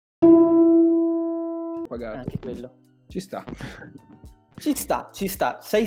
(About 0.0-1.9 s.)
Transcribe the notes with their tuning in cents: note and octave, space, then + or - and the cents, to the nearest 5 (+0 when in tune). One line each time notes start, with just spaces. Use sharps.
E4 +15